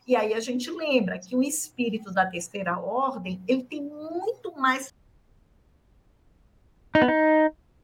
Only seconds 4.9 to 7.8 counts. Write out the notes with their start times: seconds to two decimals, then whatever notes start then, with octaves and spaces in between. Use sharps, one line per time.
6.95 D#4
7.02 B3
7.08 D#4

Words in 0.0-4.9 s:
E aí a gente lembra que o espírito da terceira ordem, ele tem muito mais